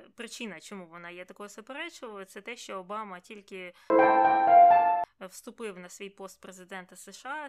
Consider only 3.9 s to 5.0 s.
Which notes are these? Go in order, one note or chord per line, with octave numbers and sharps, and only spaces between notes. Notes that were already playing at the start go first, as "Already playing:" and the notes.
Already playing: E4 A4 C5
G5
A5
G5
F5
A5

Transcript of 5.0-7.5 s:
вступив на свій пост президента США.